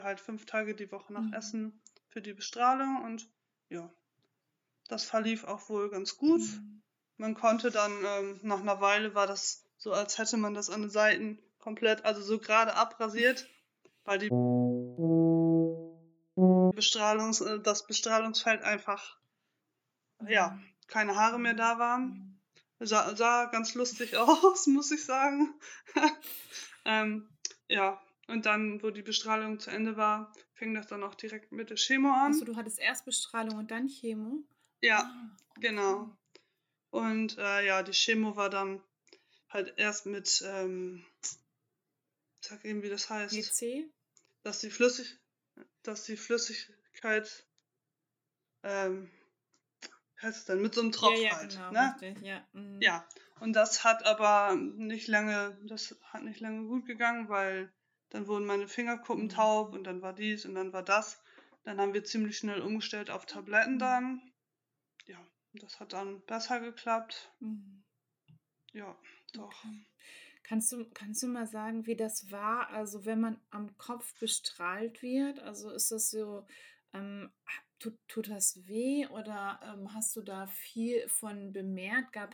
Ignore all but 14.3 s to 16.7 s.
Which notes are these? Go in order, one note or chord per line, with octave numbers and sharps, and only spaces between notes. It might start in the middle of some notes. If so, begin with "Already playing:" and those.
Already playing: B2
E3
F#3